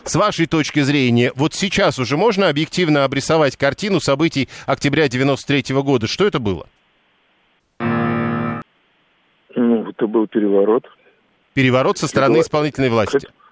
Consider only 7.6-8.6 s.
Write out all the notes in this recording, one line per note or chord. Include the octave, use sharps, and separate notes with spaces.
G#1 A#2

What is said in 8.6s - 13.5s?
Ну, это был переворот. Переворот со стороны Это- исполнительной власти.